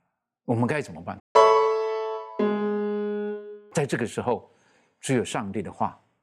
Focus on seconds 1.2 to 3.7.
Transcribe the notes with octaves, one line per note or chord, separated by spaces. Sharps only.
A4 C#5 E5 B5 C#6
G#3